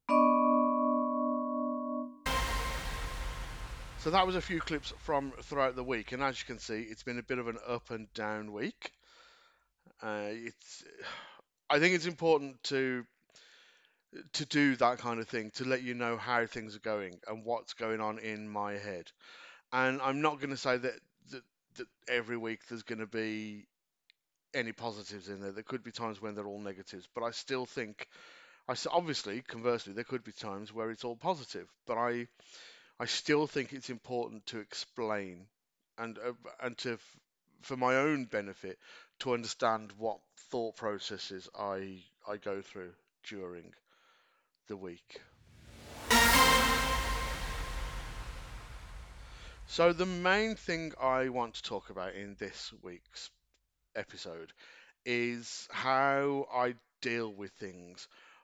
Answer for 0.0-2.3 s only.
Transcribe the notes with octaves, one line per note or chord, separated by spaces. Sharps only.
B3 D4 D5 D#5 C#6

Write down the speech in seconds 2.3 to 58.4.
So that was a few clips from throughout the week, and as you can see, it's been a bit of an up and down week. Uh, it's, I think it's important to to do that kind of thing to let you know how things are going and what's going on in my head. And I'm not going to say that, that that every week there's going to be any positives in there. There could be times when they're all negatives, but I still think, I obviously conversely there could be times where it's all positive, but I I still think it's important to explain and uh, and to for my own benefit to understand what thought processes I I go through during the week. So, the main thing I want to talk about in this week's episode is how I deal with things